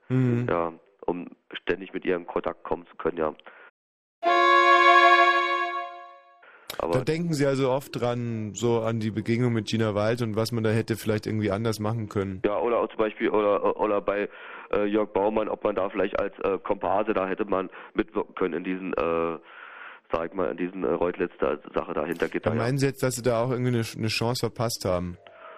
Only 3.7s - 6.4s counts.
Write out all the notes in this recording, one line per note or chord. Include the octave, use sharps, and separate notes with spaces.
F4 C#5